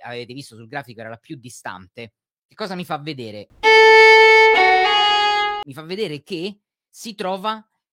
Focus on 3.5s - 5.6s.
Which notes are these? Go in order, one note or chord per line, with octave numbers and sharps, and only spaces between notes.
A4
F#4
G#4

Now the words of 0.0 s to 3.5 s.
avete visto sul grafico era la più distante, che cosa mi fa vedere?